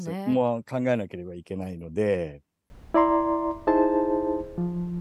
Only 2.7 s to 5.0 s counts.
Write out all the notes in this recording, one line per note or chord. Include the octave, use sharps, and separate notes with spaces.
E4 D5 A#5 C6
D#4 E4 G#4 C5 A5
F3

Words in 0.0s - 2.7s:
ですね。もう考えなければいけないので、